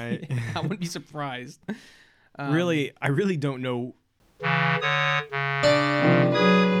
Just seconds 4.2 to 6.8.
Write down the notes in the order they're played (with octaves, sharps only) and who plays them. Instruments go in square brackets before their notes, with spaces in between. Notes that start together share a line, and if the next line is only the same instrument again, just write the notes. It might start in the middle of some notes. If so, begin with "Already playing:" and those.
[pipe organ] C#3 E3
D3 C#5 D#6
C#3
[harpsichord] D4
[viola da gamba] C3 D#3 F3
[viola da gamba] F#3 G#4 B4 [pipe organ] D#6 G#6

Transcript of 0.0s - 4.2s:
I- I, wouldn't be surprised. Um, really, I really don't know.